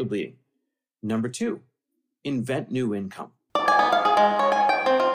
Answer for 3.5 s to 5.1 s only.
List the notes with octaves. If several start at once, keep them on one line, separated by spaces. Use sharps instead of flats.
D5
G#5
B3
F5
G#4
G#3
C#5
G#5
G5
C4
F4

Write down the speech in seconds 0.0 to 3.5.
the bleeding. Number two, invent new income.